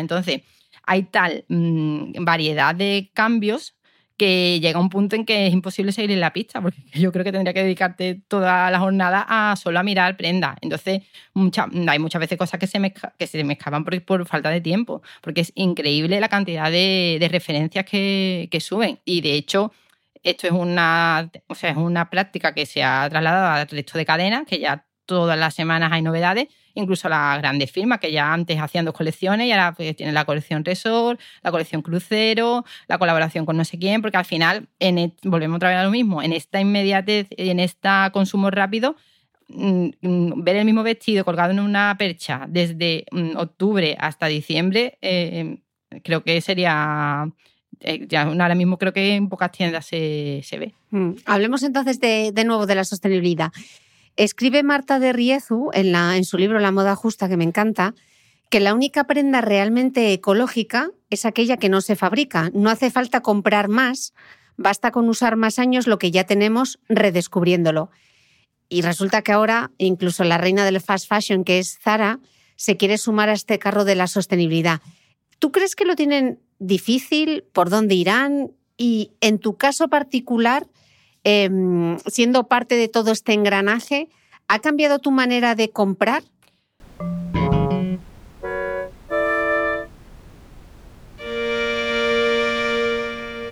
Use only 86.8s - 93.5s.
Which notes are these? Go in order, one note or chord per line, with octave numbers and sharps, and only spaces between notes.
F3
D2 A2 C#3 E3 F3 B5
G1 D#3
F#3
F#3 A#4 B4 C#5
E4 A4 D5
A#3 A#4 D5